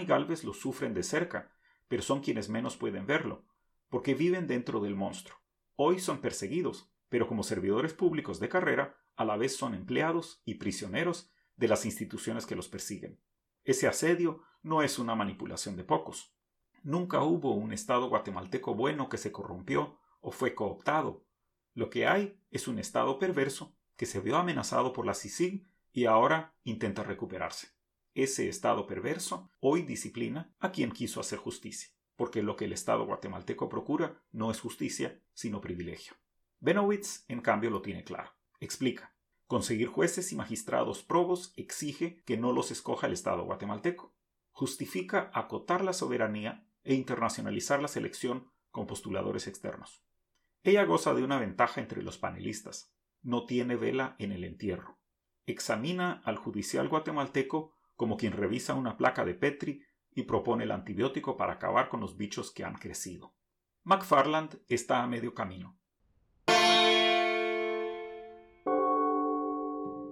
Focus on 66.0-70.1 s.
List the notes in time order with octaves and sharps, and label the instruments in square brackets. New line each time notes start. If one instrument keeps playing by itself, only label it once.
[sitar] A3 F4
[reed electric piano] D4 G4 A4 C5 F#5 C#6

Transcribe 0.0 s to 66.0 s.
Galvez lo sufren de cerca, pero son quienes menos pueden verlo, porque viven dentro del monstruo. Hoy son perseguidos, pero como servidores públicos de carrera, a la vez son empleados y prisioneros de las instituciones que los persiguen. Ese asedio no es una manipulación de pocos. Nunca hubo un Estado guatemalteco bueno que se corrompió o fue cooptado. Lo que hay es un Estado perverso que se vio amenazado por la CICIG y ahora intenta recuperarse. Ese Estado perverso hoy disciplina a quien quiso hacer justicia, porque lo que el Estado guatemalteco procura no es justicia, sino privilegio. Benowitz, en cambio, lo tiene claro. Explica. Conseguir jueces y magistrados probos exige que no los escoja el Estado guatemalteco. Justifica acotar la soberanía e internacionalizar la selección con postuladores externos. Ella goza de una ventaja entre los panelistas. No tiene vela en el entierro. Examina al judicial guatemalteco como quien revisa una placa de Petri y propone el antibiótico para acabar con los bichos que han crecido. McFarland está a medio camino.